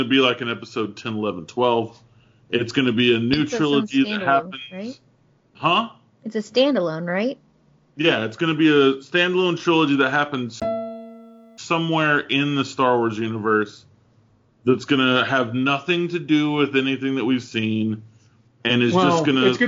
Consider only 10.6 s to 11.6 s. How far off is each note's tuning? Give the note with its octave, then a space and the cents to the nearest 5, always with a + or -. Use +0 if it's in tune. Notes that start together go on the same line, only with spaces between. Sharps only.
A#3 -20 E5 +20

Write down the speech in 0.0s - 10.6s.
to be like an episode 10, 11, 12. It's going to be a new trilogy that happens. right? Huh? It's a standalone, right? Yeah, it's going to be a standalone trilogy that happens